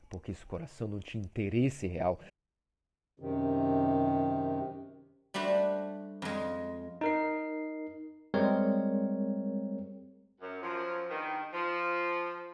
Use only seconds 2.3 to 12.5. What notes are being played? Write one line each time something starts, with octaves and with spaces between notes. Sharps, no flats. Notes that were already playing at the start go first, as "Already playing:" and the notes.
F#2 C3 D#3
G3 A3 D4 F#4 C5
F2 G#3
D#4 A#4 C7
G3 G#3 C4 A#4 C#5
F#2
F#2 F3
E2 G2 D#3
F3